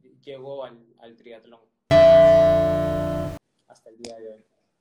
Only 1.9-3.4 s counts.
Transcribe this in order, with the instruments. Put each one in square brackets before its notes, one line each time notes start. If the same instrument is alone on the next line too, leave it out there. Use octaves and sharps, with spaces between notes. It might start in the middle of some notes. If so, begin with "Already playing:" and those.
[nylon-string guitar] F2 D3 E5